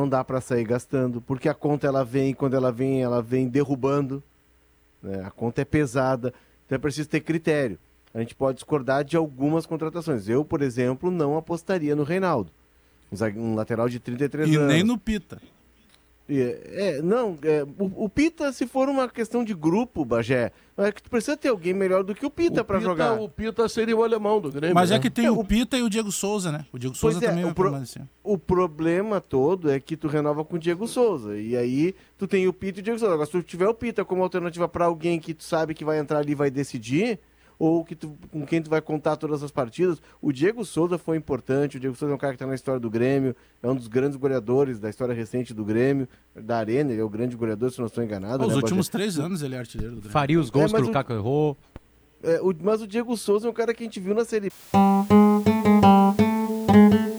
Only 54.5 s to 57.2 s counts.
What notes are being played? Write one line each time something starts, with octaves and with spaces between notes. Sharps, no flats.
G3
G#3
A3
G#3
G3
A3
G3
G#3
A3